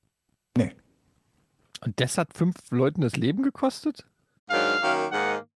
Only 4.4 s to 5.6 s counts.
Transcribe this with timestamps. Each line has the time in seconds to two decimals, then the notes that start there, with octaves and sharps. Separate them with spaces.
4.50 G#2 D#3 F#3 D4 F5
4.81 F#2 D#3 F#3 A#3
5.12 G#2 D#3 A#3 D#4 F#5